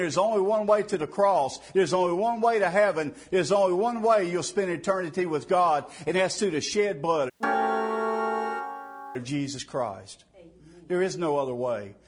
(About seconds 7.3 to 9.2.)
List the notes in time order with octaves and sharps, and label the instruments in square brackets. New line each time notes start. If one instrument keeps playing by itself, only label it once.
[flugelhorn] A3 [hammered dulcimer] C#4 G4 [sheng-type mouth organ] F#4 A#4 F6